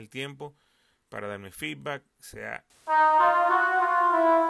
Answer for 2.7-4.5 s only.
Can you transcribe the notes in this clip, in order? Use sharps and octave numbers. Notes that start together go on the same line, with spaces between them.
D#4
F4
F#4
F4
E4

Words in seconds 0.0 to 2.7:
el tiempo para darme feedback, sea